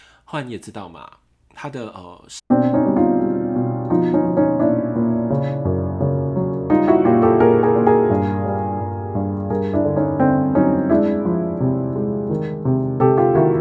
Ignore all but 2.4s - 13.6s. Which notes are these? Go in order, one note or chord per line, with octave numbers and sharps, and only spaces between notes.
B2 C4 D4
C#4 D#4
G3
D#4 F4
G3
B2
F3 D#4 F4
C#4 D#4
F3
C#4 D#4
A#2 D4 E4
A#2
C#3
F#2
C#3
F#3
G3 D#4 F4
E4 F#4
A#2 F4 G4
G4 A4
A#2 G#4 A#4
G#4 A#4
A#2
G#4 A#4
G2
G3
G2
G2
G2 G#4 A#4
D4 E4
D3
C#4 D#4
D3 C4 D4
F#3 C#4 D#4
G#3 D4 E4
F3
C3
G#3
D#3
C3
C3 G4 A4
F4 G4
D#3 E4 F#4